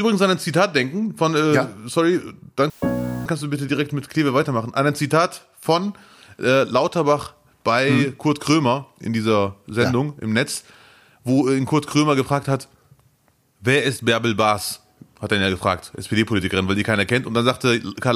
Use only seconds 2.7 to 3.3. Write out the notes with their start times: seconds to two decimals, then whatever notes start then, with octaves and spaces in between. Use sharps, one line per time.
2.82 B1 B2 C#5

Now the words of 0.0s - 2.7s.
übrigens an ein Zitat denken von, äh, ja. sorry, dann